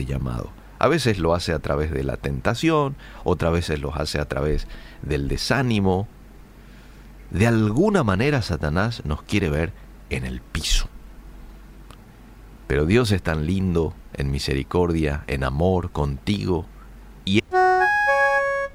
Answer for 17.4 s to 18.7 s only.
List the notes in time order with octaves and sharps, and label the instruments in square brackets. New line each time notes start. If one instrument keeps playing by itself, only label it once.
[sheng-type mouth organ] F#4
G#5
C#5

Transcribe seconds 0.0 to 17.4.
llamado. A veces lo hace a través de la tentación, otras veces lo hace a través del desánimo. De alguna manera Satanás nos quiere ver en el piso. Pero Dios es tan lindo en misericordia, en amor contigo, y